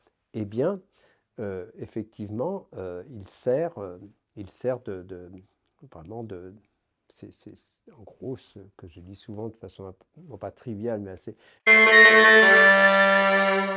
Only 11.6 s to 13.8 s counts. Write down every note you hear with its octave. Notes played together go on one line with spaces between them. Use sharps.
A3 C7
A3
A#6
A3
A6
A3
G3